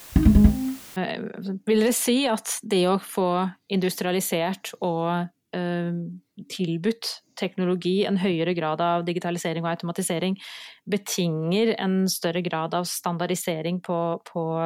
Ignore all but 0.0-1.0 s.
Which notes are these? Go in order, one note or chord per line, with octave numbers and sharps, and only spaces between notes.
D#4
A3
G#3
C4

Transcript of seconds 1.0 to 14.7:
Vil dere si at det å få industrialisert og tilbudt teknologi en høyere grad av digitalisering og automatisering betinger en større grad av standardisering på, på